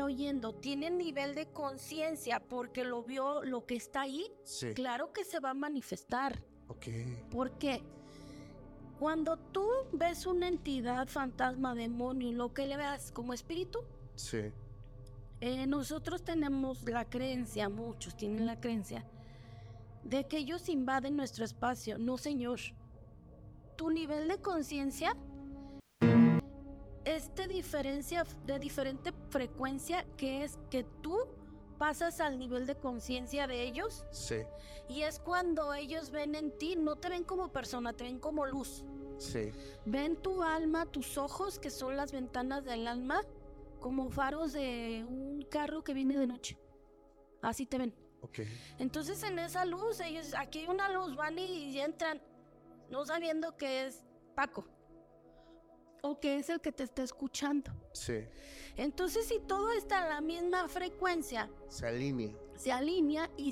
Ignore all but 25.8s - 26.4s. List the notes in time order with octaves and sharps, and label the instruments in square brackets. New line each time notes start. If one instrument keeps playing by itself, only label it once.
[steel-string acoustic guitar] A#2 A#3 [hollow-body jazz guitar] E3